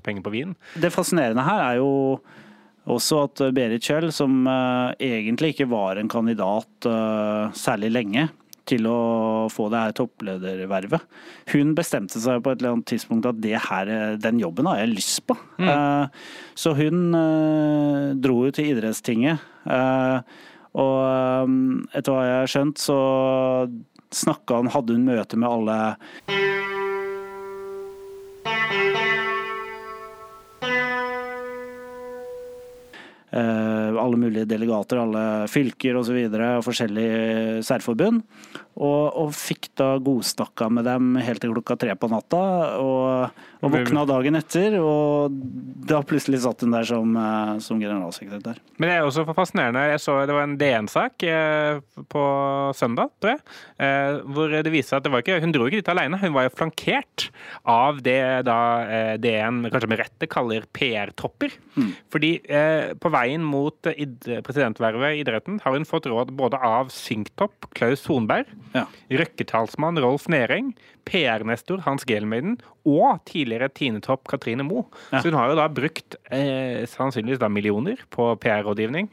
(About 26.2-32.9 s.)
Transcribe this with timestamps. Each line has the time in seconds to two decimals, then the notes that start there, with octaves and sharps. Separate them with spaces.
26.28 G3
28.45 A3
28.70 G3
28.94 A3
30.62 B3